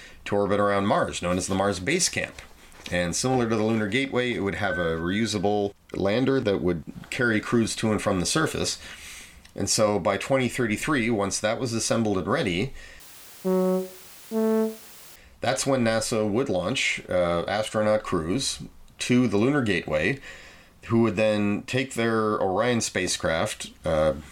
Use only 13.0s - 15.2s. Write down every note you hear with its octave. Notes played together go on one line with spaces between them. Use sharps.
F#3
A3